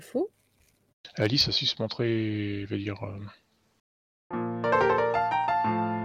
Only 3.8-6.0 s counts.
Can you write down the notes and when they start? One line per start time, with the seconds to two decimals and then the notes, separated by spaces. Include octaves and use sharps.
4.31 A#2 F3
4.64 A#4 D5
4.72 A4 C5
4.81 G4 A#4
4.89 A4 C5
4.98 A#4 D5
5.14 F5 A5
5.31 G5 A#5
5.48 F5 A5
5.64 A2 F3